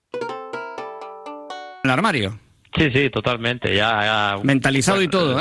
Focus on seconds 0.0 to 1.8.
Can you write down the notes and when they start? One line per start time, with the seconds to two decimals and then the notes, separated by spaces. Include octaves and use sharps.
0.14 B4
0.21 A#4
0.29 C4 A4
0.53 E4 A#4
0.78 G3 A4
1.01 G3
1.26 D4
1.50 F#4